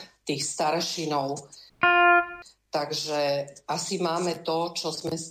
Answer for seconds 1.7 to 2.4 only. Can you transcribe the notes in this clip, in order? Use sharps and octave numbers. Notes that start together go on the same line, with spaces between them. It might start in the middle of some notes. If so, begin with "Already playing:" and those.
F4